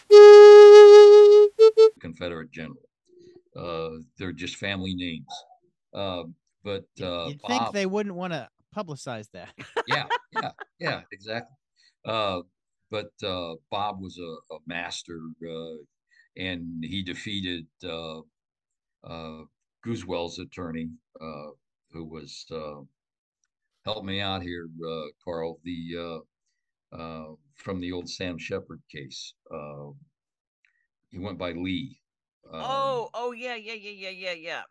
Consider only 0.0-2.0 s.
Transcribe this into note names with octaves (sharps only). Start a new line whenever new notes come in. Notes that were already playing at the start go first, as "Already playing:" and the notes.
G#4
A4
A4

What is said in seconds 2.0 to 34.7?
Confederate general. Uh, they're just family names. Uh, but uh, You'd think Bob, they wouldn't want to publicize that. yeah, yeah, yeah, exactly. Uh, but uh, Bob was a, a master, uh, and he defeated uh, uh, Gusewelle's attorney, uh, who was uh, help me out here, uh, Carl. The uh, uh, from the old Sam Sheppard case. Uh, he went by Lee. Um, oh, oh yeah, yeah, yeah, yeah, yeah, yeah.